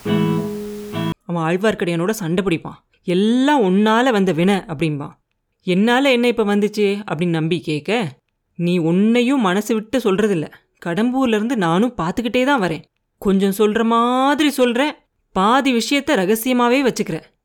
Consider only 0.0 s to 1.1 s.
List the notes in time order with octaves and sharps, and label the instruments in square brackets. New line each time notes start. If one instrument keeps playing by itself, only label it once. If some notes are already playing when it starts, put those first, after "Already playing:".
[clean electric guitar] A2 E3 B3 E4 [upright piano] G#3
[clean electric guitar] A2 E3 B3 E4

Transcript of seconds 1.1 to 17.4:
அவன் ஆழ்வார்க்கடியானோட சண்டை பிடிப்பான். எல்லாம் உன்னால வந்த வினை அப்படிம்பான். என்னால் என்ன இப்போ வந்துச்சு அப்படின்னு நம்பி கேட்க நீ உன்னையும் மனசு விட்டு சொல்கிறதில்ல கடம்பூர்லேருந்து நானும் பார்த்துக்கிட்டே தான் வரேன். கொஞ்சம் சொல்கிற மாதிரி சொல்கிறேன் பாதி விஷயத்த ரகசியமாகவே வச்சுக்கிறேன்